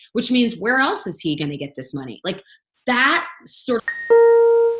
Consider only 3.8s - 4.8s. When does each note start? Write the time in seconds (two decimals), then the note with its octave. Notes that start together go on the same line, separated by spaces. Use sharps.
3.88 A#6
4.10 A#4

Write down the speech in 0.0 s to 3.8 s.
which means where else is he going to get this money? Like that sort